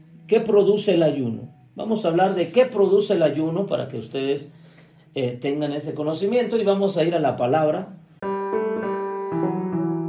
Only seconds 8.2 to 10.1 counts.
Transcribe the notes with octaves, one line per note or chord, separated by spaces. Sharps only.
G3
A3
A3
G3
E3
F#3
E3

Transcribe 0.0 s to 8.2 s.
¿Qué produce el ayuno? Vamos a hablar de qué produce el ayuno para que ustedes eh, tengan ese conocimiento y vamos a ir a la palabra.